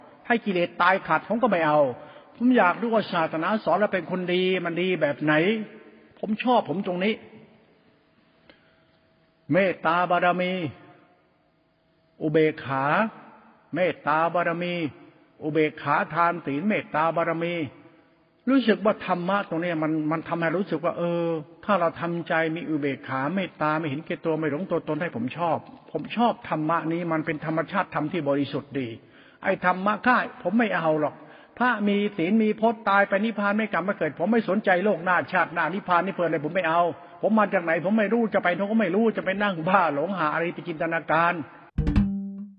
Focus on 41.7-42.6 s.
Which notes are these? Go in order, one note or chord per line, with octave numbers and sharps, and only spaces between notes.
D#3
D4
G3